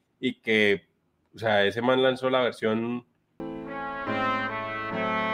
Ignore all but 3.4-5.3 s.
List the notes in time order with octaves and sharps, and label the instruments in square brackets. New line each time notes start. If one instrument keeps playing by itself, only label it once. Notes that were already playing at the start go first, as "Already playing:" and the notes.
Already playing: [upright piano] E3 A3 C4 E4
[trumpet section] C#4
[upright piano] A2 G#3 C#4 [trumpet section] C4
[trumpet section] A3
[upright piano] A2 F#3 C4 [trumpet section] A3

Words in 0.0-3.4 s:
y que, o sea, ese man lanzó la versión